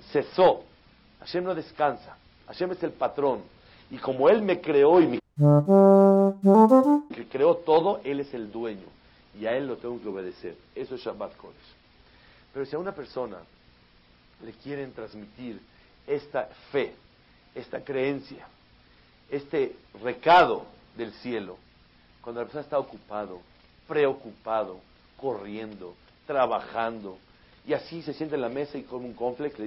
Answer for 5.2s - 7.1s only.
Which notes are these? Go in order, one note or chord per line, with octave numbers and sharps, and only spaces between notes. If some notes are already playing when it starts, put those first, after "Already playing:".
D3
G3
G3
A3
C4
D4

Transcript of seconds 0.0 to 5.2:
cesó Hashem no descansa. Hashem es el patrón. Y como Él me creó y me